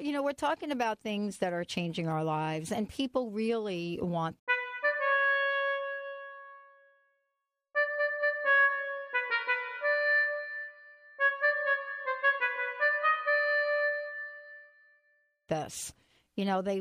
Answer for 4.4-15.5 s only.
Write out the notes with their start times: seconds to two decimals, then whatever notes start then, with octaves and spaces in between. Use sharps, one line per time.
4.49 B4
4.84 D5
5.01 C#5
7.76 D5
7.99 D5
8.22 D5
8.45 C#5
9.14 B4
9.31 A#4
9.48 B4
9.83 D5
11.20 C#5
11.43 D5
11.66 C#5
12.07 C5
12.24 C#5
12.41 B4
12.58 B4
12.81 D5
13.03 D#5
13.27 D5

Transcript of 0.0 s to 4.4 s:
you know, we're talking about things that are changing our lives, and people really want